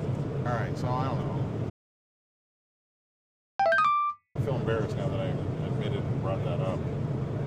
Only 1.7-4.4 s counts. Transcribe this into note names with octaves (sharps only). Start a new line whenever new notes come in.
G5
E5
G6
D#6
D6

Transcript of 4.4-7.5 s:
I feel embarrassed now that I admitted and brought that up.